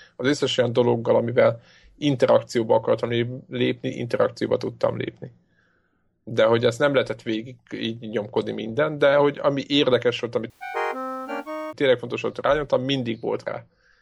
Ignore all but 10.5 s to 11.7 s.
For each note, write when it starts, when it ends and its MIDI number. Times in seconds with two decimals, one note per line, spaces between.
10.62 10.75 78
10.62 10.75 79
10.75 10.91 66
10.75 10.91 68
10.75 10.91 70
10.75 10.91 75
10.75 10.91 79
10.75 10.91 84
10.93 11.25 60
11.28 11.39 58
11.28 11.39 61
11.28 11.39 62
11.28 11.39 79
11.28 11.39 89
11.46 11.70 63
11.46 11.70 85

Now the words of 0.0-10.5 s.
az összes olyan dologgal, amivel interakcióba akartam lépni, interakcióba tudtam lépni. De hogy ezt nem lehetett végig így nyomkodni minden, de hogy ami érdekes volt, ami